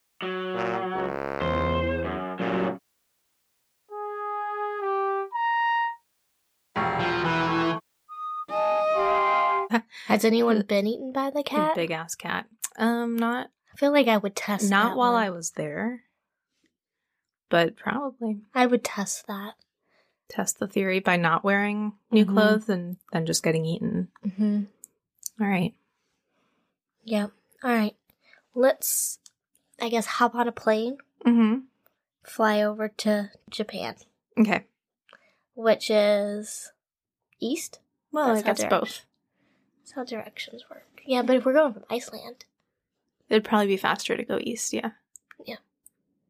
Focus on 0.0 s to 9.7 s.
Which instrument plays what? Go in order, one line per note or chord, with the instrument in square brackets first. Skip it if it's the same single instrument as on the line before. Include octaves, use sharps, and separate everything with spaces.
[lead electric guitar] F#3
[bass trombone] A#2
C#2
[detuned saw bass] E2 [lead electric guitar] C5
[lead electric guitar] F#2
[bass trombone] A#2 [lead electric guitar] C#3 G3 [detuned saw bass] F#3
[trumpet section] G#4
G4
A#5
[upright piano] E1 A#1 C#6 [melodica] G3 F5
[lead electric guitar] F3
[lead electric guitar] E3 [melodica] B4
[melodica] A3 [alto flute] E4
[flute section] D#6
[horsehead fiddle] D#5 [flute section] G#5 A5
[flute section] G4 F5 G#5 [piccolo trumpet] C6